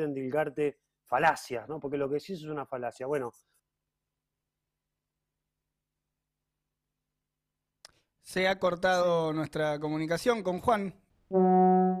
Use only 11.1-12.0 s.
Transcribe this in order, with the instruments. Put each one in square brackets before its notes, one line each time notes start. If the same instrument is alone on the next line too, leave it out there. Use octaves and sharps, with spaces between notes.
[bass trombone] F#3